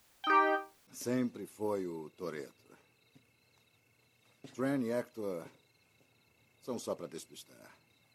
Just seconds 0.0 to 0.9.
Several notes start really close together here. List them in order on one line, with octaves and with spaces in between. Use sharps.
G5 D#4 G4